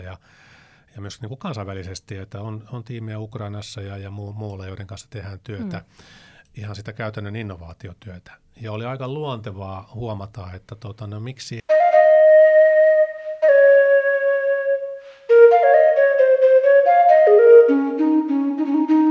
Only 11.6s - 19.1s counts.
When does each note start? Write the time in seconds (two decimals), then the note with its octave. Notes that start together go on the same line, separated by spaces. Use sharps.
11.69 D#5
11.80 F5
11.92 D#5
13.42 D#5
13.49 C#5
15.29 A#4
15.51 F5
15.63 C#5
15.74 D#5
15.96 C#5
16.19 C5
16.42 C5
16.64 C#5
16.86 F5
17.09 D#5
17.27 G#4
17.39 A#4
17.69 C#4
17.99 D#4
18.28 C#4
18.58 D#4
18.66 C#4
18.74 D#4
18.88 D#4